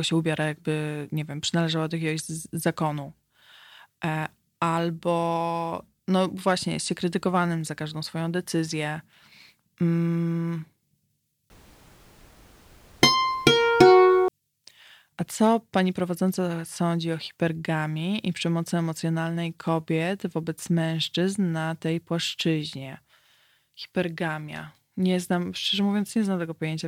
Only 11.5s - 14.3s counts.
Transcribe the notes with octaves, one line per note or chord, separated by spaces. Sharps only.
C6
A#4
F#4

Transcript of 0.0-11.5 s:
się ubiera, jakby, nie wiem, przynależała do jakiegoś zakonu. E, albo, no właśnie, jest się krytykowanym za każdą swoją decyzję. Mm.